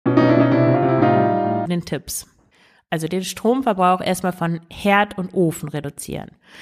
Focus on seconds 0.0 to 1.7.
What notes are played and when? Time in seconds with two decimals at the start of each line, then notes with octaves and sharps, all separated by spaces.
0.06 B2 C#4
0.17 B2 C#4 D#4
0.28 D4 E4
0.36 B2 C#4 D#4
0.51 C3 D4 E4
0.67 C3
0.74 F4
0.82 C3
0.89 E4
0.97 A2 D#4 F4
1.13 G3
1.28 G3
1.44 A2